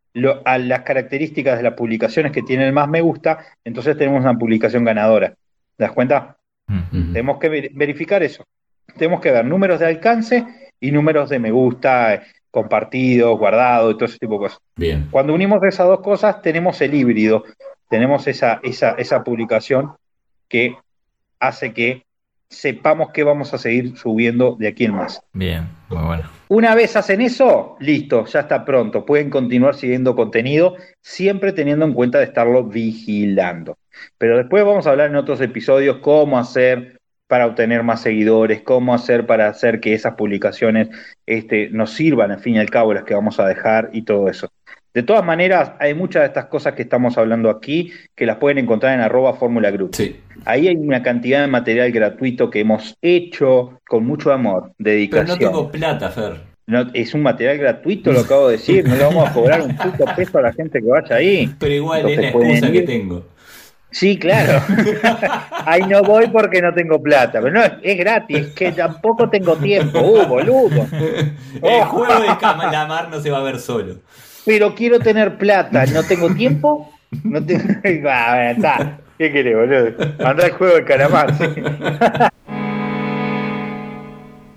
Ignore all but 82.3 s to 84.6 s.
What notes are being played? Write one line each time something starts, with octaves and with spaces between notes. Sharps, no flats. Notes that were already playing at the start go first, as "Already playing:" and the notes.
D3 G#3 B3